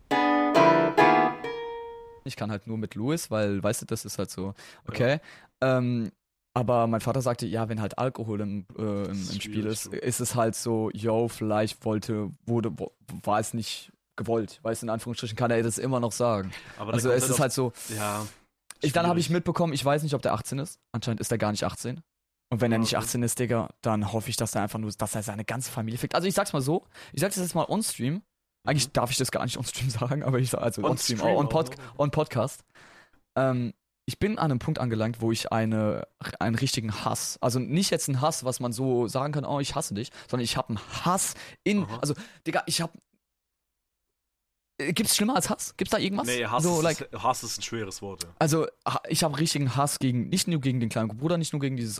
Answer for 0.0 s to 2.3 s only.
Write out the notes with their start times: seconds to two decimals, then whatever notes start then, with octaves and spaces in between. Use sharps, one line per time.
0.11 B3 D4 G#4
0.55 D3 F3 G3 E4 A#4 B4
0.97 D#3 A#3 B3 E4 F4 G#4
1.44 A#4